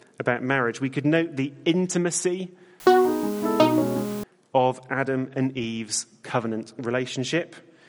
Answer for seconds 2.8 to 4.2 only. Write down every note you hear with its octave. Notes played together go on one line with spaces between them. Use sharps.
B3 F#4
D#4 G#4
G#3
B3 E4 A4
B2 D#4
G#3 C#4
G#3